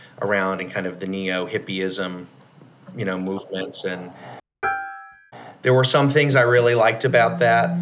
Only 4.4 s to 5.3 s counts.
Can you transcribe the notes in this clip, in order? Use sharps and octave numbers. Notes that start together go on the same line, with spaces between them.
G5 E6 F6 G6 G#6 D7